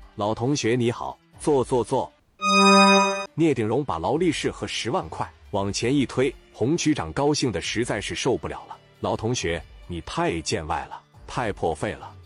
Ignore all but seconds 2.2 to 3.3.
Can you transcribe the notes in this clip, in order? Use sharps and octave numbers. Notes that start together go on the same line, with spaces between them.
G3 D#6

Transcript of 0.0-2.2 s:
老同学你好，坐坐坐。